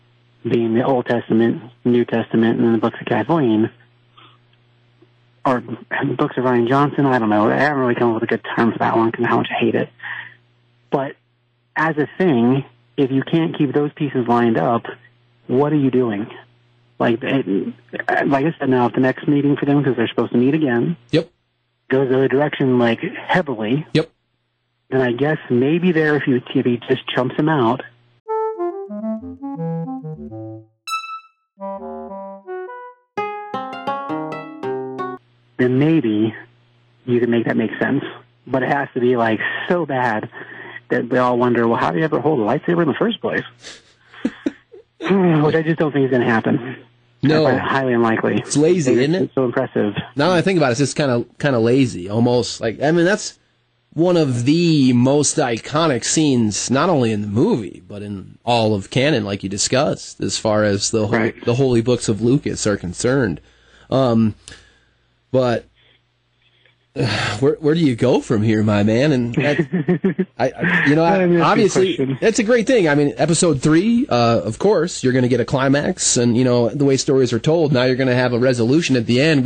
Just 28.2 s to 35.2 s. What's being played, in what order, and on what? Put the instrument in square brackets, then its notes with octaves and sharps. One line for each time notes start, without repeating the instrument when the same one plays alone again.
[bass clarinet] A4
F4
G4
G#3
A3
F2
C#4
E3
C4
D#3
D2
A2
[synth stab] E6
[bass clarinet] G3
D#2
G3
F#4
B4
[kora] G#4
C4
F5
C#4
D#3
E5
C3
F#4